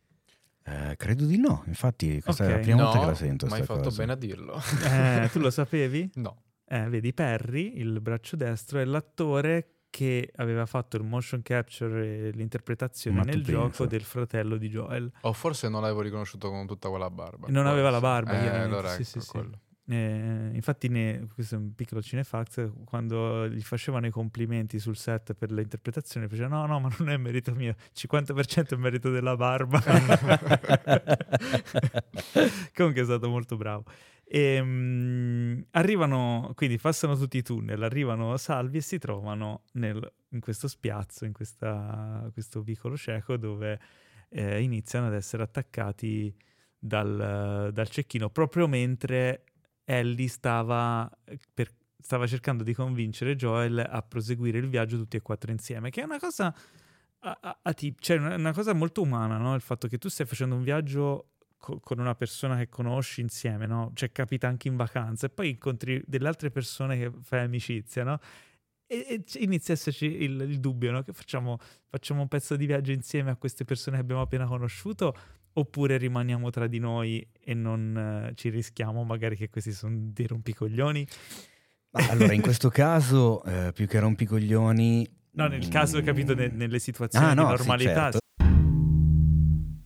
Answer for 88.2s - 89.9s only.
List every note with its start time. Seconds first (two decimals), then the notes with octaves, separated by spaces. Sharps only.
88.40 F1 D#2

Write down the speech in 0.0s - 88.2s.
Eh, credo di no, infatti questa è Ok. la prima volta No, che la sento. ma hai fatto cosa. bene a dirlo. Eh, tu lo sapevi? No. Eh, vedi, Perry, il braccio destro, è l'attore che aveva fatto il motion capture e l'interpretazione Ma nel gioco pensa. del fratello di Joel. O forse non l'avevo riconosciuto con tutta quella barba. Non aveva la barba, Eh, allora sì, ecco, sì, sì. Eh, infatti, ne- questo è un piccolo cinefax. Quando gli facevano i complimenti sul set per l'interpretazione, faceva: No, no, ma non è merito mio, 50% è merito della barba. Comunque è stato molto bravo. Ehm, arrivano, quindi passano tutti i tunnel, arrivano salvi e si trovano nel- in questo spiazzo, in questa- questo vicolo cieco dove eh, iniziano ad essere attaccati dal, dal cecchino proprio mentre Ellie stava, per- stava cercando di convincere Joel a proseguire il viaggio tutti e quattro insieme, che è una cosa, a- a- atip- cioè una, una cosa molto umana, no? il fatto che tu stai facendo un viaggio co- con una persona che conosci insieme, no? cioè capita anche in vacanza e poi incontri delle altre persone che fai amicizia, no? E, inizia a esserci il, il dubbio, no? Che facciamo, facciamo un pezzo di viaggio insieme a queste persone che abbiamo appena conosciuto oppure rimaniamo tra di noi e non eh, ci rischiamo magari che questi sono dei rompicoglioni? Ma allora, in questo caso, eh, più che rompicoglioni... No, nel mm, caso, capito, ne- nelle situazioni Ah, no, di sì, normalità, certo.